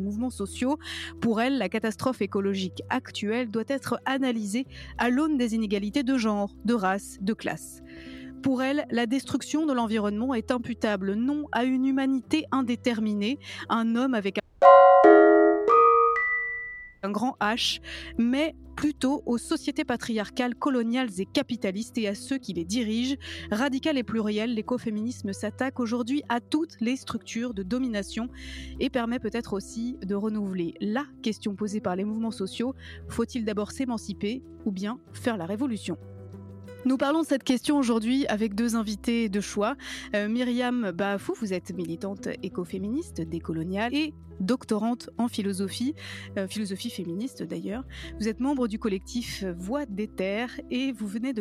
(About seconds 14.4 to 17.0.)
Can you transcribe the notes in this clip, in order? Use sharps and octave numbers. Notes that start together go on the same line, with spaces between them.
C#5 F5 F#5 C6
E4 G#4 D#5 F5
A#4 D6 D#6
B6